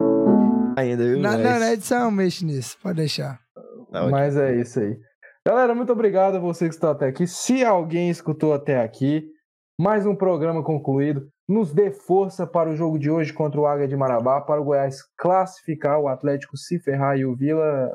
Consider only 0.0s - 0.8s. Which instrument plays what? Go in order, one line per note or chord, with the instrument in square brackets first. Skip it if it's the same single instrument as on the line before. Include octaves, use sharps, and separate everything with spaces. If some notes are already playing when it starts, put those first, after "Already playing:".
Already playing: [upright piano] C3 E3 A3 C#4
[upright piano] B2 [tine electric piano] G#3
[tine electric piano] A3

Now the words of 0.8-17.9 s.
ainda, viu? Na, Mas- não, na edição eu mexo nisso, pode deixar. Tá. Mas é isso aí. Galera, muito obrigado a você que está até aqui. Se alguém escutou até aqui, mais um programa concluído. Nos dê força para o jogo de hoje contra o Águia de Marabá, para o Goiás classificar, o Atlético se ferrar e o Vila.